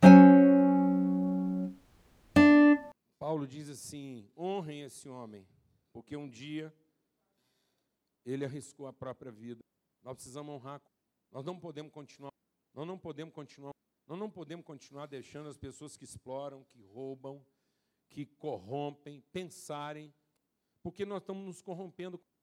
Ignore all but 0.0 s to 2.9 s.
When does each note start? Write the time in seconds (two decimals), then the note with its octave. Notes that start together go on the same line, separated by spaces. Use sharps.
0.02 F#3 C#4 C5 C#5 F5 G#5
2.36 D4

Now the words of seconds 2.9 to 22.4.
Paulo diz assim: honrem esse homem, porque um dia ele arriscou a própria vida. Nós precisamos honrar. Nós não podemos continuar. Nós não podemos continuar. Nós não podemos continuar deixando as pessoas que exploram, que roubam, que corrompem, pensarem, porque nós estamos nos corrompendo.